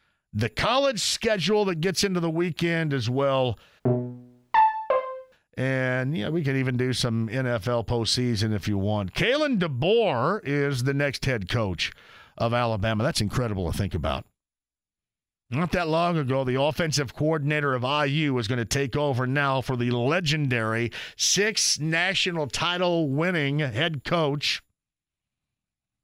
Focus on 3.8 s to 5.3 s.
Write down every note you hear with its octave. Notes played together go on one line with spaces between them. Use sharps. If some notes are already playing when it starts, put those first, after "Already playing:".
B2
A5
C5